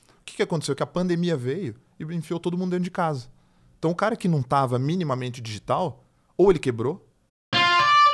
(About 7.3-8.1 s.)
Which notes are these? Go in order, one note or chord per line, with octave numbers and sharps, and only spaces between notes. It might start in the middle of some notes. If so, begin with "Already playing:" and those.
F4
D5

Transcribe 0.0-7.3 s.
O que, que aconteceu? Que a pandemia veio e enfiou todo mundo dentro de casa. Então, o cara que não estava minimamente digital, ou ele quebrou,